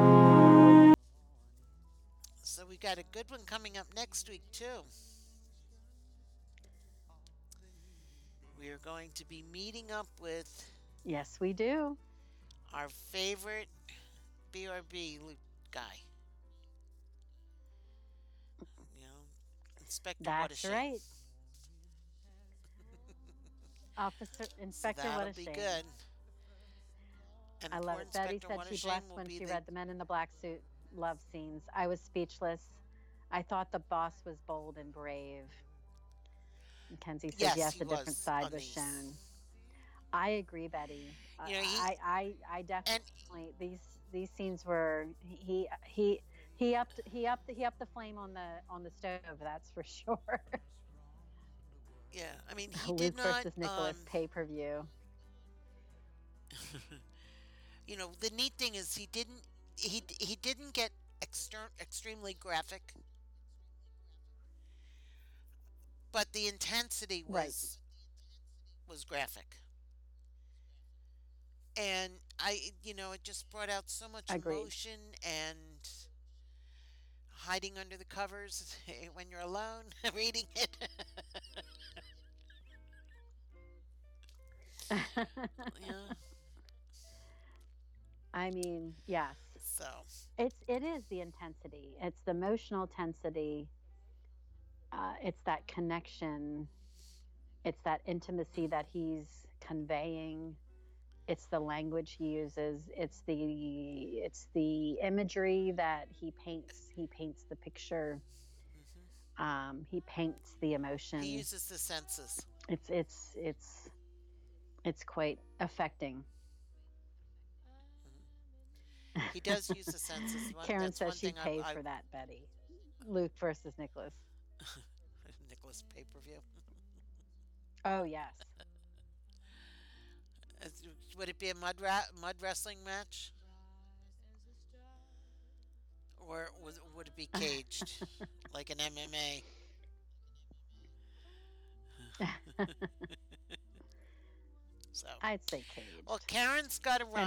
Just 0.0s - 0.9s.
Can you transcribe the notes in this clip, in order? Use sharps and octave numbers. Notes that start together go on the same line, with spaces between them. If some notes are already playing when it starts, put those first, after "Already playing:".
Already playing: C3 F3 G#3
D#4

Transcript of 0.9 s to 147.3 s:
So we got a good one coming up next week too. We are going to be meeting up with Yes, we do. our favorite BRB guy. You know, Inspector That's Shame. right. Officer So Inspector, that'll what be good. And I love it. Betty said she blessed when she the- read The Men in the Black Suit love scenes. I was speechless. I thought the boss was bold and brave. Mackenzie said Yes, yes, a different was side was these. shown. I agree, Betty. I- You know, he- I, I, I definitely these these scenes were he he he upped he upped he upped the flame on the on the stove. That's for sure. Yeah, I mean, he Luke did not. versus Nicholas um, pay per view. you know, the neat thing is he didn't he he didn't get exter- extremely graphic, but the intensity Right. was was graphic. And I, you know, it just brought out so much Agreed. emotion and hiding under the covers when you're alone reading it. yeah. I mean, yes. So, It's it is the intensity. It's the emotional intensity. Uh, it's that connection. It's that intimacy that he's conveying. it's the language he uses it's the it's the imagery that he paints he paints the picture um, he paints the emotion He uses the senses. it's it's it's it's quite affecting He does use the senses. One, karen that's one says she paid for that betty luke versus nicholas Nicholas pay per view. oh yes Would it be a mud ra- mud wrestling match? Or was, would it be caged like an MMA? so, i'd say cage well, Karen's got to run.